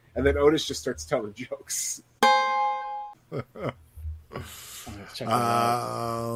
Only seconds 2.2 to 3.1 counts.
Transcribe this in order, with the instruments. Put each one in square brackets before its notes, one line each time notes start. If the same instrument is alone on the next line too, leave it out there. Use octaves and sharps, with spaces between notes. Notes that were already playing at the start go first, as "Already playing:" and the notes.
[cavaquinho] C5 [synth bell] G#5